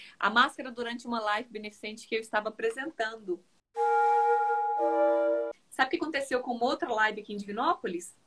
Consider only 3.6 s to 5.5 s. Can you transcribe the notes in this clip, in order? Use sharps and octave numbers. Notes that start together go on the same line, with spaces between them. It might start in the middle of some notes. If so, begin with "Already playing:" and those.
A#4 G#5
E4 A#4 D5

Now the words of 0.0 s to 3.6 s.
A máscara durante uma live beneficente que eu estava apresentando.